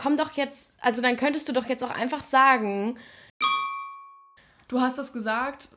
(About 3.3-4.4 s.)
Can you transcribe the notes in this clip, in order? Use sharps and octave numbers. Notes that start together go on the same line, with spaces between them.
C#6 D#6 D7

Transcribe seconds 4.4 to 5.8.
Du hast das gesagt.